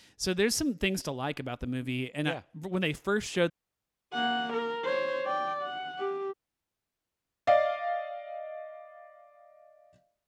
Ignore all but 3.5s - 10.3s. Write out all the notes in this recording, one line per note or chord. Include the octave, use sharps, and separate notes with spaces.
A#3 F#5
A#4
C5 C#5
D5 G5
F#5
G4
D5 D#5 F5